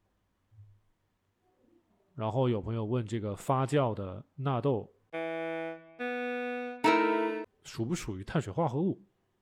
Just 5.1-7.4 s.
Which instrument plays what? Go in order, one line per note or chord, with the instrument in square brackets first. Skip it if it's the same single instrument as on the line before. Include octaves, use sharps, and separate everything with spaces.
[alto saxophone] E3
B3
[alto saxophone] A3 [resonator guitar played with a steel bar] D#4 E4 A#4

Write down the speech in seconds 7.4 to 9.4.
属不属于碳水化合物？